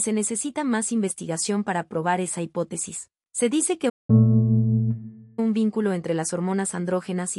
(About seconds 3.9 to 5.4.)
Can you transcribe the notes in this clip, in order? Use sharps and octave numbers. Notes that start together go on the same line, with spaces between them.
A#2 A3